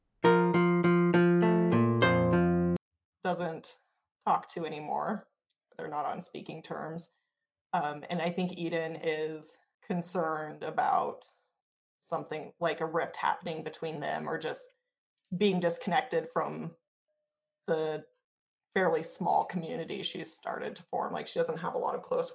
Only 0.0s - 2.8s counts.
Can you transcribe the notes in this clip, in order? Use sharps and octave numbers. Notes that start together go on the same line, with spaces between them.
F3 A#4
F3
F3
F3
A3
A#2
F2 C5
F3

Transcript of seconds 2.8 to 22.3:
doesn't talk to anymore. They're not on speaking terms. Um, and I think Eden is concerned about something like a rift happening between them or just being disconnected from the fairly small community she's started to form like she doesn't have a lot of close